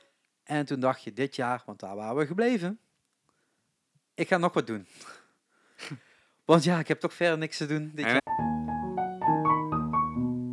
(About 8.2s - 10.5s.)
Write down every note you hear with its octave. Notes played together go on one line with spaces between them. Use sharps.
A5
D#2 G#5
G#5
F#3
F#5
A5
D#3 G#5
C#6
B5
D#2 D#6
C#6
B2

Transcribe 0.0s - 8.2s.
En toen dacht je dit jaar, want daar waren we gebleven. Ik ga nog wat doen. want ja, ik heb toch verder niks te doen dit Nee, jaar.